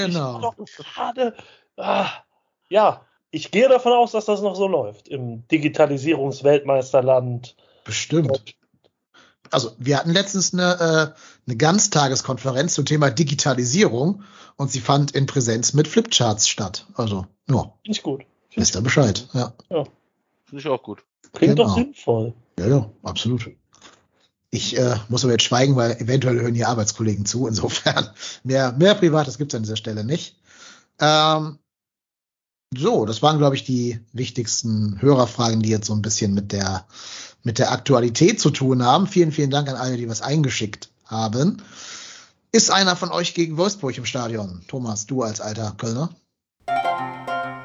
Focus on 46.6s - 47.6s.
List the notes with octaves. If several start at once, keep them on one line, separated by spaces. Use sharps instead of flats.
C3 F5
G5
F3 C5 F5
C3
C3
C3 C5 F5
C3